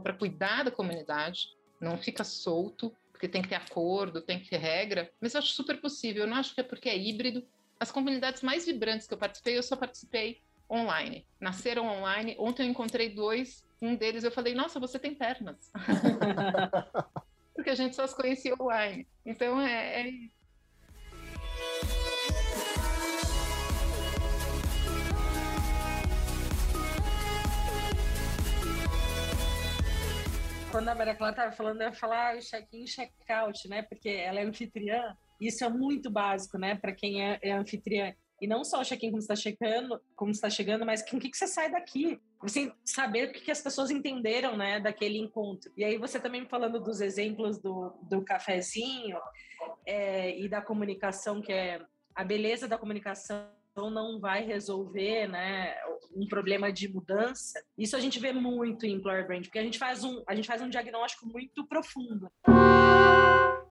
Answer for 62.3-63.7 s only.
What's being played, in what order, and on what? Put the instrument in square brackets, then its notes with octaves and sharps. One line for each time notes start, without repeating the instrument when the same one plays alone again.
[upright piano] D#2 A#2 [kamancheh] F#4 G4 [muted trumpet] C5 [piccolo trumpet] F#6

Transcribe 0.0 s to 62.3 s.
para cuidar da comunidade, não fica solto porque tem que ter acordo, tem que ter regra, mas eu acho super possível. Eu não acho que é porque é híbrido. As comunidades mais vibrantes que eu participei, eu só participei online. Nasceram online. Ontem eu encontrei dois, um deles eu falei, nossa, você tem pernas. porque a gente só se conhecia online. Então é, é quando a Maria Clara estava falando, eu ia falar check-in check-out, né? Porque ela é anfitriã. Isso é muito básico, né? Para quem é, é anfitriã. E não só o check-in como está chegando, como está chegando, mas com o que, que você sai daqui? Você saber o que, que as pessoas entenderam, né, daquele encontro. E aí você também falando dos exemplos do, do cafezinho é, e da comunicação, que é a beleza da comunicação não vai resolver né, um problema de mudança. Isso a gente vê muito em employer brand, porque a gente faz um, a gente faz um diagnóstico muito profundo,